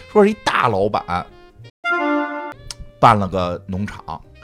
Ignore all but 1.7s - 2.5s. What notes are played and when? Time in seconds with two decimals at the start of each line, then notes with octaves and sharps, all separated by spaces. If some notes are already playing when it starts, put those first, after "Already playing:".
1.85 F5
1.92 F4
1.99 D4